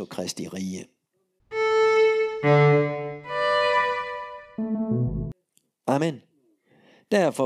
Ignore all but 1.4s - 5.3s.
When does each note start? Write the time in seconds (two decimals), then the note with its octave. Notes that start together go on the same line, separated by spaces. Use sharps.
1.53 A4
2.43 D3
3.28 B4 D5
4.58 A3
4.75 A3
4.91 B2
5.07 G#1